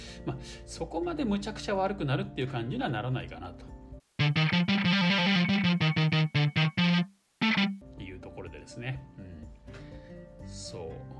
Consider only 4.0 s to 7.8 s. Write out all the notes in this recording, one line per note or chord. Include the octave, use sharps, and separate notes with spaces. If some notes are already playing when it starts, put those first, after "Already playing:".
D3
D#3
F3
G3
F3
G3
F3
G3
F3
G3
F3
G3
F3
D#3
D#3
D#3
D3
D#3
F3
A3
G3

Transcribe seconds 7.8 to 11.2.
いうところでですね、うん、そう。